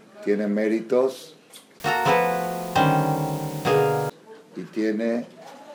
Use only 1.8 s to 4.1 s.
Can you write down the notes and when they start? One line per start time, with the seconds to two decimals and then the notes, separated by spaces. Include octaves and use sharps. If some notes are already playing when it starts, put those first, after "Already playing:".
1.84 A#3 F#4 A4 A#5
2.05 F3 A3 B3 E4 F#4 B4
2.75 D3 D#3 G3 C#4 C5
3.65 B2 D3 A#3 G#4 F5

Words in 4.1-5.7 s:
y tiene